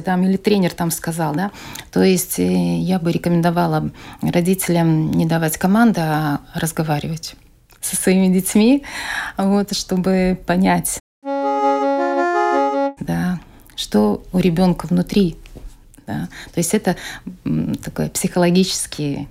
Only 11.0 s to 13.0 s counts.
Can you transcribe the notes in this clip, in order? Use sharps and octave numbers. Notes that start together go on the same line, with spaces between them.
C#4
G#4
C#4
C#4
F4
F4
G#4
C#4
C#4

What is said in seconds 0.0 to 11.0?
там, или тренер там сказал, да. То есть э, я бы рекомендовала родителям не давать команды, а разговаривать со своими детьми, вот, чтобы понять,